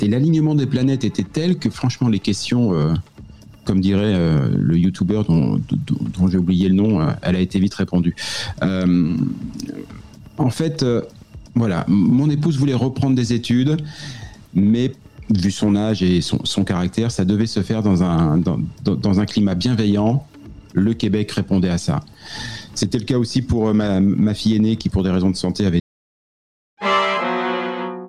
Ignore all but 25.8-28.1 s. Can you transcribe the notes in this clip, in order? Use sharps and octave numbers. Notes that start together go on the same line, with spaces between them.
G3 A#4 D5 E5 G#5 C6
F3 F#3 B3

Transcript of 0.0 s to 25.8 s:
Et l'alignement des planètes était tel que, franchement, les questions, comme dirait euh, le youtubeur dont, j'ai oublié le nom, euh, elle a été vite répondue. Euh, en fait, voilà, mon épouse voulait reprendre des études, mais vu son âge et son, caractère, ça devait se faire dans un, dans, dans- un climat bienveillant. Le Québec répondait à ça. C'était le cas aussi pour ma fille aînée qui, pour des raisons de santé, avait